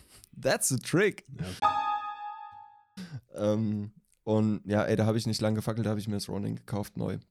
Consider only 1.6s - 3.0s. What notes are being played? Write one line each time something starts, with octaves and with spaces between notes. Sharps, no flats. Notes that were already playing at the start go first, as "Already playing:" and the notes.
G#5 A5 D#6